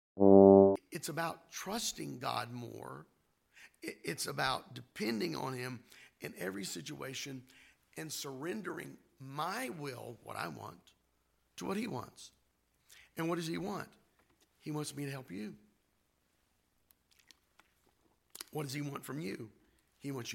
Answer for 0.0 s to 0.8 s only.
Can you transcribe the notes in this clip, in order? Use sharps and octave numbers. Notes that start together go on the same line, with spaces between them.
G2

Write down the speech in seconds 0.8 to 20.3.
it's about trusting God more. It, it's about depending on Him in every situation and surrendering my will, what I want, to what He wants. And what does He want? He wants me to help you. What does He want from you? He wants